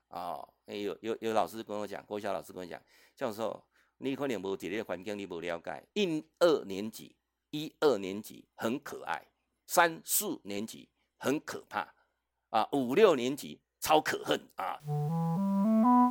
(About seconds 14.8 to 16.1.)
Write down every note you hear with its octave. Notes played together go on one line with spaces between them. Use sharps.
D3
E3
G3
A3
B3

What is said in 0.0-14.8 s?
哦，有有有老师跟我讲，国小老师跟我讲，教授，你可能无这个环境，你不了解。一二年级，一二年级很可爱，三四年级很可怕啊，五六年级超可恨啊！